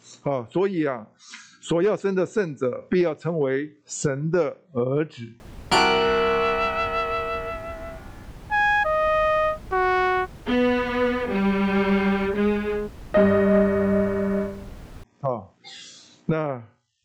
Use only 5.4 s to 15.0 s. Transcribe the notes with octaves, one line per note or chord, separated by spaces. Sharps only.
C2 F#4 A#4 E5 A5 F#6 D7
G#5
D#5
F#4
B3
G3
G#3
G2 D#5